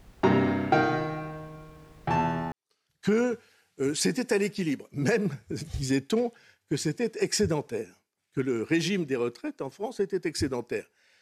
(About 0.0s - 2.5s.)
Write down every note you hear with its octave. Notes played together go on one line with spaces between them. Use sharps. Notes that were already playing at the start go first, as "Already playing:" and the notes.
G2 C3 A#3 A#5
D#3 A#4 F5 G5
E2 A5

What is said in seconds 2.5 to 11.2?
que euh, c'était à l'équilibre, même, disait-on, que c'était excédentaire, que le régime des retraites en France était excédentaire.